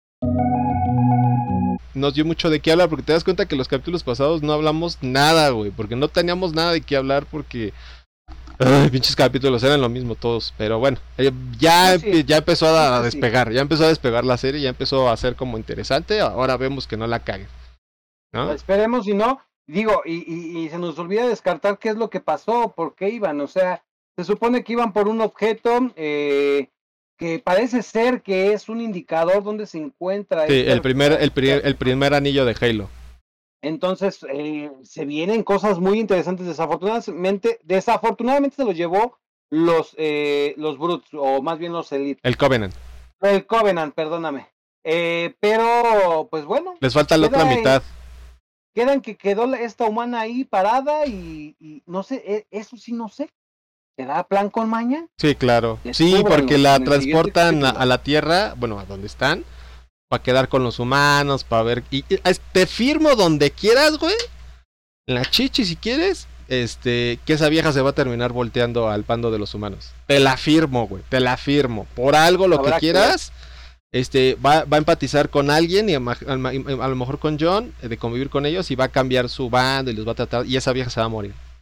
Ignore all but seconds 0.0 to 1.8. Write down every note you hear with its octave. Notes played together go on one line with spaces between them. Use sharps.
F#2 C#3 B3 D#5
F#5
G#5
F#5
B2 B3
G#5
F#5
G#5
F#2 F#3 B3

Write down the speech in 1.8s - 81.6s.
nos dio mucho de qué hablar. Porque te das cuenta que los capítulos pasados no hablamos nada, güey. Porque no teníamos nada de qué hablar. Porque. Ay, pinches capítulos eran lo mismo todos. Pero bueno, eh, ya, Sí, ya empezó a, sí. despegar. Ya empezó a despegar la serie. Ya empezó a ser como interesante. Ahora vemos que no la caguen. ¿No? Esperemos si no. Digo, y, y, y se nos olvida descartar qué es lo que pasó, por qué iban. O sea, se supone que iban por un objeto eh, que parece ser que es un indicador donde se encuentra. Sí, este el primer, el, pri- el primer anillo de Halo. Entonces, eh, se vienen cosas muy interesantes. Desafortunadamente, desafortunadamente se los llevó los, eh, los Brutes, o más bien los Elite. El Covenant. El Covenant, perdóname. Eh, pero, pues bueno, Les falta la otra mitad. Quedan que quedó esta humana ahí parada y, y no sé, eh, eso sí no sé. ¿Será plan con maña? Sí, claro. Sí, porque la transportan a, la Tierra, bueno, a donde están, para quedar con los humanos, para ver. Y, te firmo donde quieras, güey. En la chichi, si quieres. Este, que esa vieja se va a terminar volteando al bando de los humanos. Te la firmo, güey. Te la firmo. Por algo, lo Habrá que que quieras. Este, va, va a empatizar con alguien y a, lo mejor con John, eh, de convivir con ellos y va a cambiar su bando y los va a tratar. Y esa vieja se va a morir.